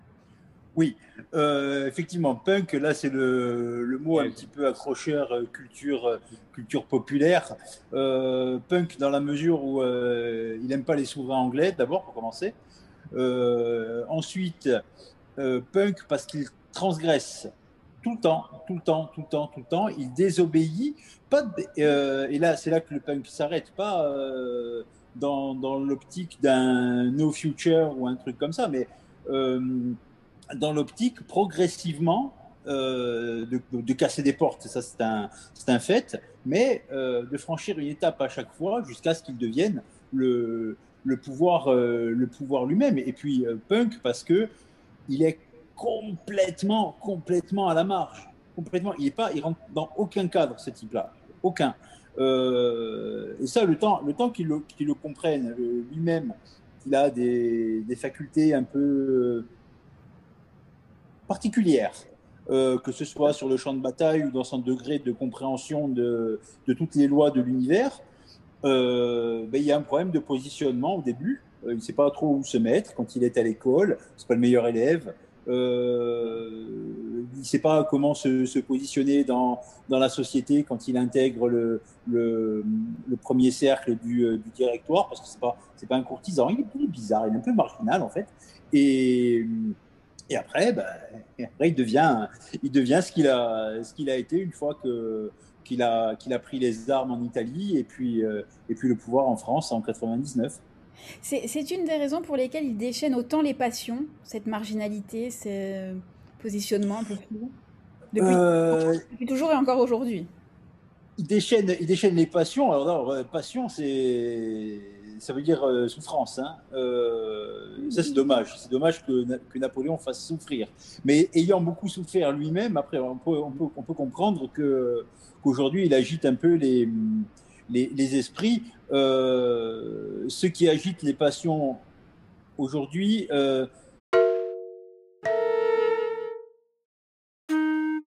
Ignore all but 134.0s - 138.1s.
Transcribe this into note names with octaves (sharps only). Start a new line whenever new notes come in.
F#4 A#4 E5
A4 A#4 E5
D#4